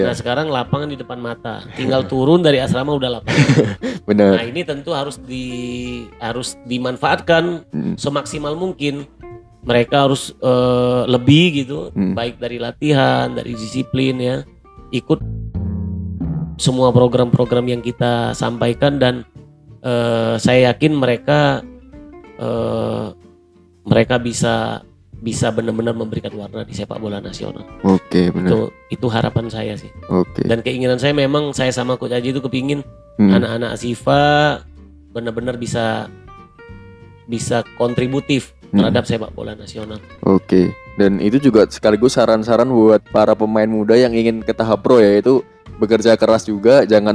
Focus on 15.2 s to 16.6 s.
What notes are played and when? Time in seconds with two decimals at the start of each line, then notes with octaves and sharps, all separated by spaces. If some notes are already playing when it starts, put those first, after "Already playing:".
15.21 A1
15.55 F2 G#2
16.20 D2 E3 G3 C4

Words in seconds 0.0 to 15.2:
Nah, sekarang lapangan di depan mata. Tinggal turun dari asrama udah lapangan. Nah, Benar. ini tentu harus di harus dimanfaatkan Hmm. semaksimal mungkin. Mereka harus eh, lebih gitu, Hmm. baik dari latihan, dari disiplin ya. Ikut